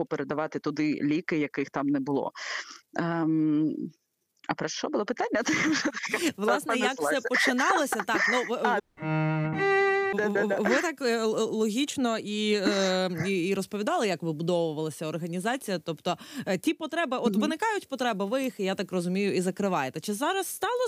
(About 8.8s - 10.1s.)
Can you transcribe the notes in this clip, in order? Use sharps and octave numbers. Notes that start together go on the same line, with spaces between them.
D#3
G4